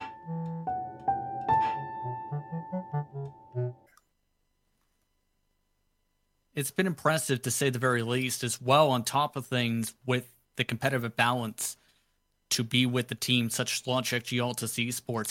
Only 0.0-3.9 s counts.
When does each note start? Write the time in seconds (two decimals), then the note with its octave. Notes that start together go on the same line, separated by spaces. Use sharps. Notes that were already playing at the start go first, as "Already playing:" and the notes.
Already playing: A5
0.25 E3
0.67 F#5
1.08 G5
1.49 D3 A5
1.76 C#3
2.04 B2
2.32 D3
2.52 E3
2.72 F#3
2.93 D3
3.14 C#3
3.55 B2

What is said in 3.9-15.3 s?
it's been impressive to say the very least, as well on top of things with the competitive balance to be with the team such as Logitech G Altus Esports.